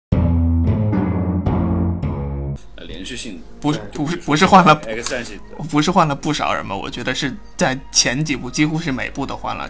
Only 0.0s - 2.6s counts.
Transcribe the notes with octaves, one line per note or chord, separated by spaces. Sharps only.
E2
G#2
F2 G#2 F#3 D4
A1 F2
C#2